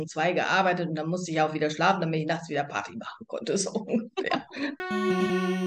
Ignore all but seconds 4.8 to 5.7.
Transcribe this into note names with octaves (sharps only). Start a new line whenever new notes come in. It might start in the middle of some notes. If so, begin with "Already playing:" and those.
Already playing: F#4
G#3
F#3
G#3
F#3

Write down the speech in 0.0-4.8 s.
um zwei gearbeitet und dann musste ich auch wieder schlafen, damit ich nachts wieder Party machen konnte, so ungefähr.